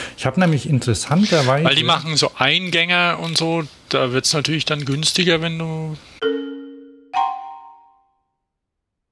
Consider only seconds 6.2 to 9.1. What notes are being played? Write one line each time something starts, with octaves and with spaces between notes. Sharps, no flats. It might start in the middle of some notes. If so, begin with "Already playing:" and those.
C#4 A4 A#4
F#5 G5 A#5 C6 C#6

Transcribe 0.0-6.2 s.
Ich habe nämlich interessanterweise. Weil die machen so Eingänger und so, da wird es natürlich dann günstiger, wenn du